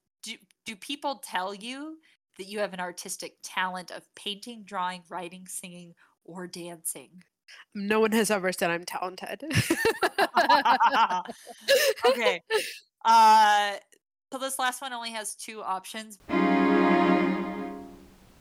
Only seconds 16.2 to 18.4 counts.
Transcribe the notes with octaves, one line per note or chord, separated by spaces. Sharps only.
F#3 G3 C#4 D#4 F4 G#4